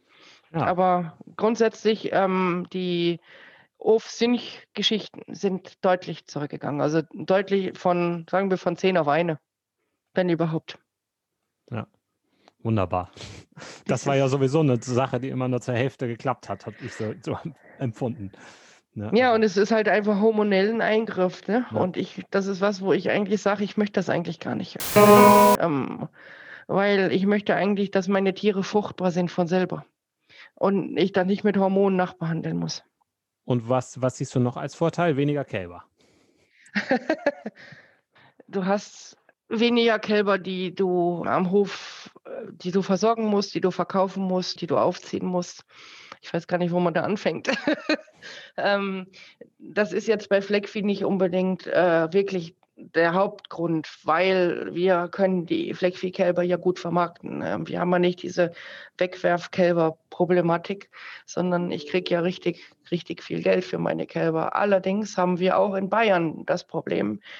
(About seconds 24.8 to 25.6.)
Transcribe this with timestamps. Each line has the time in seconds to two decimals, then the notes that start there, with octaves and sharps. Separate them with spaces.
24.96 G#3
25.06 G#3
25.16 B3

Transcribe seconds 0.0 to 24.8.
Ja. Aber grundsätzlich ähm, die Of-Synch-Geschichten sind deutlich zurückgegangen. Also deutlich von, sagen wir, von zehn auf eine, wenn überhaupt. Ja, wunderbar. Das war ja sowieso eine Sache, die immer nur zur Hälfte geklappt hat, habe ich so, so empfunden. Ja. ja. und es ist halt einfach hormonellen Eingriff. Ne? Ja. Und ich, das ist was, wo ich eigentlich sage, ich möchte das eigentlich gar nicht.